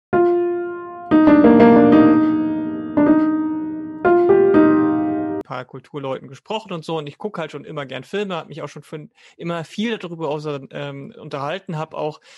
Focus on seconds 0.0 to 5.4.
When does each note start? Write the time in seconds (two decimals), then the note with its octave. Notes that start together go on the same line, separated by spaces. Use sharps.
0.13 F4
1.11 D#4
1.27 D4
1.44 A#3
1.60 A#3
1.76 D4
1.92 D#4
2.97 D4
3.06 D#4
4.05 F4
4.29 G4
4.54 D#4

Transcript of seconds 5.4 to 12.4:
paar Kulturleuten gesprochen und so. Und ich gucke halt schon immer gern Filme, habe mich auch schon für, immer viel darüber außer, ähm, unterhalten, habe auch